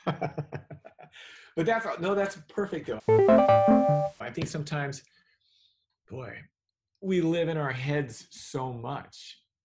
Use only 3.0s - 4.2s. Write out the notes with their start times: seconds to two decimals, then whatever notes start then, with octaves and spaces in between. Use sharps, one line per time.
3.08 A2 A4
3.19 G4
3.28 A3 C5 E5
3.32 C4
3.38 D5 G5
3.48 A2 D5 G5
3.68 A3 C4
3.89 D3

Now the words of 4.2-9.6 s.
I think sometimes, boy, we live in our heads so much